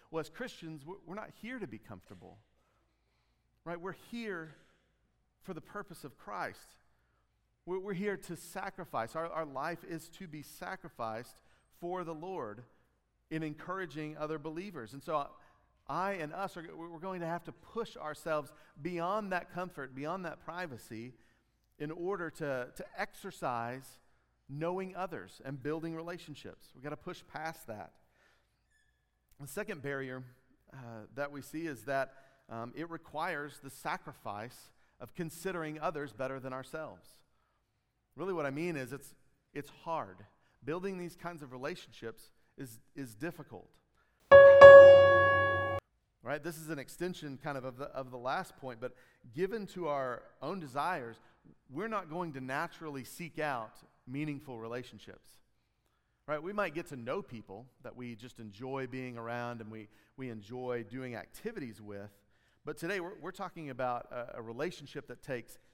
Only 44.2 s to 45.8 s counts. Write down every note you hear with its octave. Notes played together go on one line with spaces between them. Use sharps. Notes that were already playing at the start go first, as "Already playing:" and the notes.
C#5
C#5